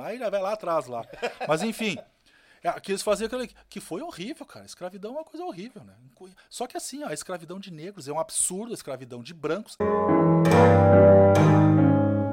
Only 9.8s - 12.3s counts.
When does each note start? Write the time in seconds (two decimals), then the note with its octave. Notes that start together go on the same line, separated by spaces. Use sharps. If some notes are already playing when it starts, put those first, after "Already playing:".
Already playing: F#2 G#3
10.09 E3
10.45 F#2
10.51 G2 A#3
10.93 G3
11.35 G#2 D#3
11.78 C#4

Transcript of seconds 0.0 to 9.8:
Aí já vai lá atrás lá. Mas enfim, é, que eles faziam aquilo que foi horrível, cara. Escravidão é uma coisa horrível, né? Só que assim, ó, a escravidão de negros é um absurdo, a escravidão de brancos